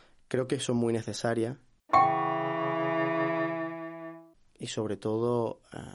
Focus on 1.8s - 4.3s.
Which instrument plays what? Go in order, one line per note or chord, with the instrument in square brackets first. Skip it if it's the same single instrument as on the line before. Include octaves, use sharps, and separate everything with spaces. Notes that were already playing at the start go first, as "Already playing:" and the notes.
[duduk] C#3 [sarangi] E3 [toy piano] E5 F#5 G5 [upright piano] C#6